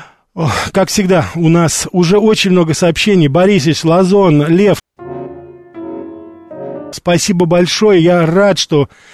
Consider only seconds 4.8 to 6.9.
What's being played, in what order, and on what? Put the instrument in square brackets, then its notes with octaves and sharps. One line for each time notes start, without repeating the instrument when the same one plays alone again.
[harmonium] E2 C#3 F#3 [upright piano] F4
[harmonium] E2 C#3 F#3 [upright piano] E4
[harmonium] E2 C#3 F#3 [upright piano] D#4
[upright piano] D4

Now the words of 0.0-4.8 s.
Как всегда, у нас уже очень много сообщений. Борисович, Лазон, Лев,